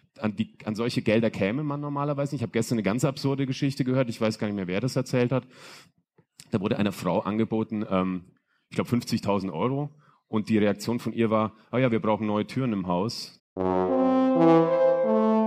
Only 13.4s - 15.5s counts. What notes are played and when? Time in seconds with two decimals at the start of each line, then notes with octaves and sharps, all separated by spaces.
13.56 F#2
13.89 C4
14.36 E3
14.67 C5
15.04 A3